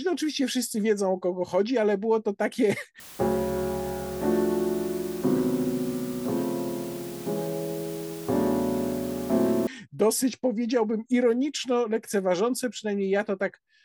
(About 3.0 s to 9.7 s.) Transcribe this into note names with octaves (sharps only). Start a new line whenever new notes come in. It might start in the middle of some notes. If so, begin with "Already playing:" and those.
D2 C#3 F#3
F3 A3 D4 F#4
C#2 C3 D#3 F#3 B3
C#3 F3 A3 C4
E3 G#3 C#4
E2 C#3 F#3 A3 D4
A#2 F#3 A3 C4 E4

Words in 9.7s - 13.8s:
dosyć, powiedziałbym, ironiczno-lekceważące, przynajmniej ja to tak